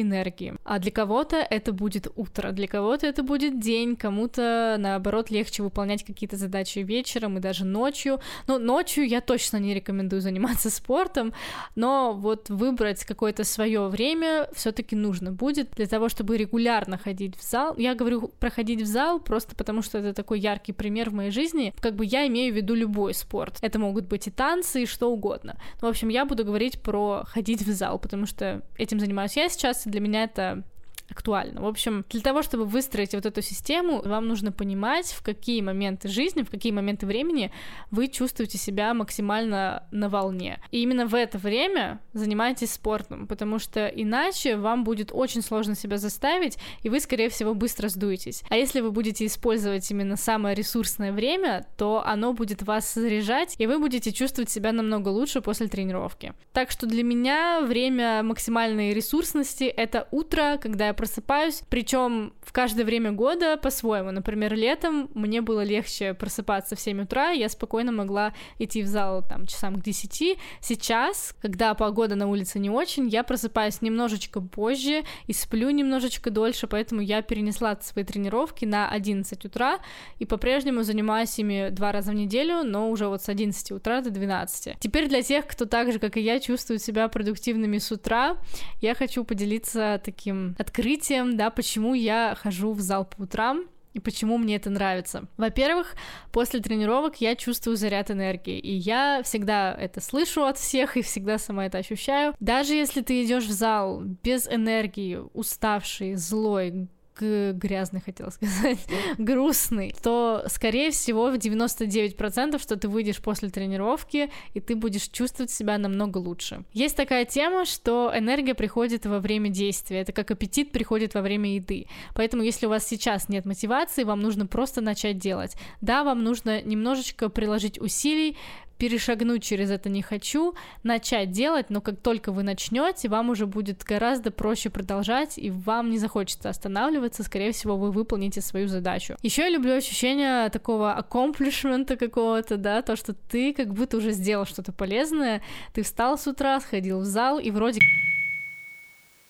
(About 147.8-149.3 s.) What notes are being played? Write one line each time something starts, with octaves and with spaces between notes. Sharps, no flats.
C#7